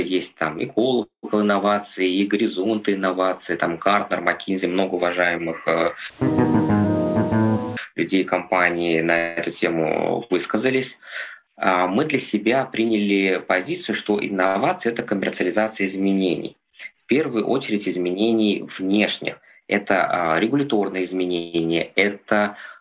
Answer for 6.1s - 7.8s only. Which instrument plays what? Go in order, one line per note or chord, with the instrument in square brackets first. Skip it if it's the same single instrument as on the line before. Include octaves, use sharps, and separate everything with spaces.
[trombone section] G2 D#3 G3 B3 D#4 [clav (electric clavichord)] C3
[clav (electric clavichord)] B2
A2
G#2
[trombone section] F2 C3 F3 A#3 D#4
[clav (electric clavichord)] A2
A2
[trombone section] B3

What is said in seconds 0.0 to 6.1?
есть там и колокол инноваций, и горизонты инноваций, там Гартнер, Маккинзи, много уважаемых э,